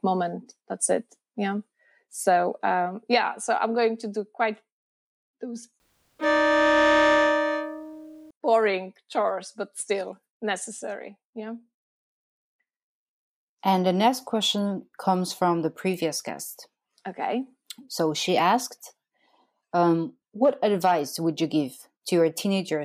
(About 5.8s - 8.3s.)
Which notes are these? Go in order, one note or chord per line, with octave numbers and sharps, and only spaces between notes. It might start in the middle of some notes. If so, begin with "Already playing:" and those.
D#4 D5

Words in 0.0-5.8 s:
moment. That's it. Yeah. So, um, yeah, so I'm going to do quite those